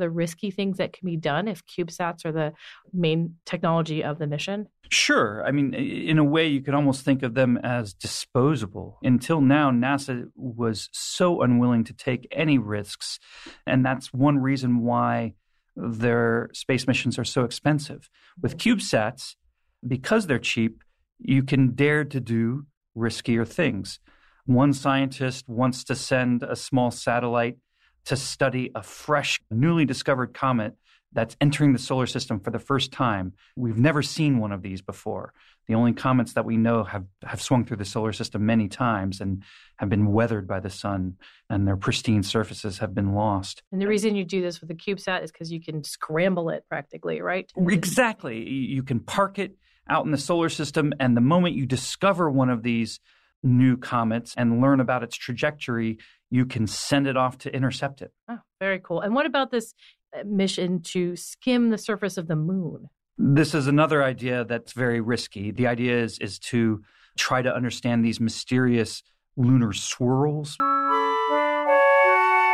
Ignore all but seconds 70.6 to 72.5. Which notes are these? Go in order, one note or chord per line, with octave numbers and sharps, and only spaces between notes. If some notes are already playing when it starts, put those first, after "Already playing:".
Already playing: C#4 C#6 E6
A4 B5 D6
D4
C#5 F#5 A5
F#4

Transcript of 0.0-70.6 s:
the risky things that can be done if CubeSats are the main technology of the mission? Sure. I mean, in a way, you could almost think of them as disposable. Until now, NASA was so unwilling to take any risks. And that's one reason why their space missions are so expensive. With mm-hmm. CubeSats, because they're cheap, you can dare to do riskier things. One scientist wants to send a small satellite to study a fresh, newly discovered comet that's entering the solar system for the first time. We've never seen one of these before. The only comets that we know have, have swung through the solar system many times and have been weathered by the sun, and their pristine surfaces have been lost. And the reason you do this with a CubeSat is because you can scramble it practically, right? Exactly. You can park it out in the solar system, and the moment you discover one of these new comets and learn about its trajectory, you can send it off to intercept it. Oh, very cool. And what about this uh, mission to skim the surface of the moon. This is another idea that's very risky. The idea is is to try to understand these mysterious lunar swirls.